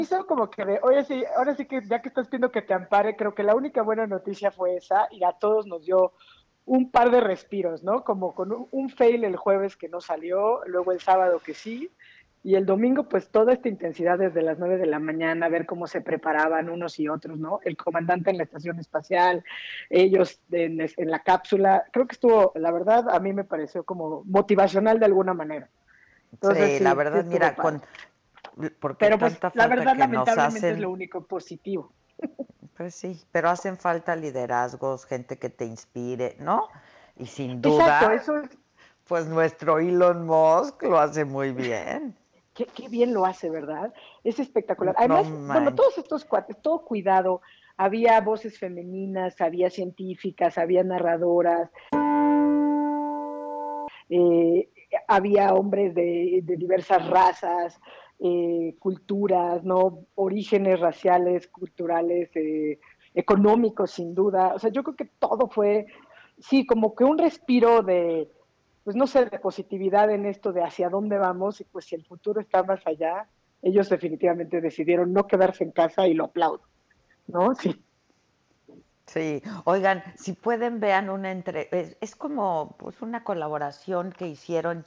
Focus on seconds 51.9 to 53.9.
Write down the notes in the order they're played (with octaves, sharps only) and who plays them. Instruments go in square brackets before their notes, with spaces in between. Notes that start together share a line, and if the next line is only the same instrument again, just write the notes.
[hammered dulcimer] D4 B4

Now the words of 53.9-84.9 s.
eh, había hombres de, de diversas razas, eh, culturas, ¿no? Orígenes raciales, culturales, eh, económicos, sin duda. O sea, yo creo que todo fue, sí, como que un respiro de, pues no sé, de positividad en esto de hacia dónde vamos y pues si el futuro está más allá, ellos definitivamente decidieron no quedarse en casa y lo aplaudo, ¿no? Sí. Sí, oigan, si pueden vean una entre es, es como pues una colaboración que hicieron